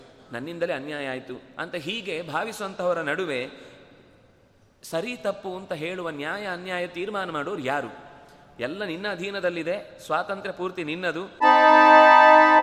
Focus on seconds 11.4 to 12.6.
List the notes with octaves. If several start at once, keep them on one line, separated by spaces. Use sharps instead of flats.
C4 D#4 A5 B5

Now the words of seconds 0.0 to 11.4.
ನನ್ನಿಂದಲೇ ಅನ್ಯಾಯ ಆಯಿತು ಅಂತ ಹೀಗೆ ಭಾವಿಸುವಂಥವರ ನಡುವೆ ಸರಿ ತಪ್ಪು ಅಂತ ಹೇಳುವ ನ್ಯಾಯ ಅನ್ಯಾಯ ತೀರ್ಮಾನ ಮಾಡೋರು ಯಾರು? ಎಲ್ಲ ನಿನ್ನ ಅಧೀನದಲ್ಲಿದೆ, ಸ್ವಾತಂತ್ರ್ಯ ಪೂರ್ತಿ ನಿನ್ನದು,